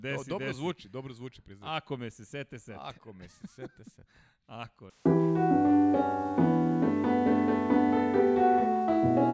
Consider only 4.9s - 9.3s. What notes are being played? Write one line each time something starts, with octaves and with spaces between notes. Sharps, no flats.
E3 G4
F#4
G2
D4
G2 C#4
E3 B3
G2 A3
B3
G2 A3
A3
G2 B3
A4
B3 G4
F#4
A3 F#4
E4
B2
C#4